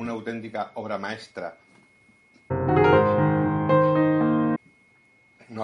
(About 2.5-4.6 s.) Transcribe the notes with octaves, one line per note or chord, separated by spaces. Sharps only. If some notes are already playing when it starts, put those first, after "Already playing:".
Already playing: F#1 C3
D#3 F#4
G#4
A#4
G#2 C5
D#3
D#3
D#3 C5
D#4
A#3